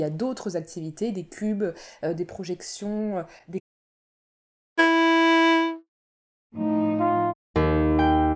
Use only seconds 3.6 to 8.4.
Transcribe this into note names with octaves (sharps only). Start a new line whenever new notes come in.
E4
A2 F3 D#4
F4
D#2
G5